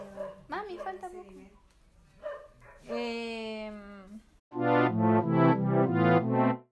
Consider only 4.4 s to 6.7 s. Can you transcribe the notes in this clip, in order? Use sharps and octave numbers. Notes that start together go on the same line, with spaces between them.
B2 B3 D4 F4
A2 F3 A3
C3 E3 A3 E4
C3 E3 G3
A2 E3 B3 F4
B2 A3 C4